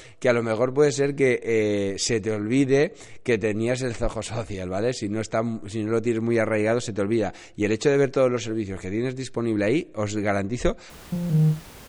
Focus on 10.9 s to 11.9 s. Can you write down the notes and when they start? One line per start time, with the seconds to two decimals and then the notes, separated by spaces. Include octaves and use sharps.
11.12 F3
11.30 D#3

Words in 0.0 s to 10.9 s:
que a lo mejor puede ser que eh, se te olvide que tenías el Zoho Social, ¿vale? Si no, está, si no lo tienes muy arraigado, se te olvida. Y el hecho de ver todos los servicios que tienes disponible ahí, os garantizo